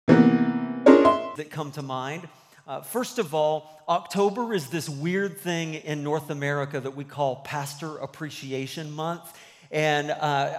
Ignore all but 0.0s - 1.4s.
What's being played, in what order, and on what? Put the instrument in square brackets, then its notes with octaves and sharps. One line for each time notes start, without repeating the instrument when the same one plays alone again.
[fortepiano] C3 E3 A#3 B3
C#4 D4 F4 G#4 A#4 C#5
E5 C6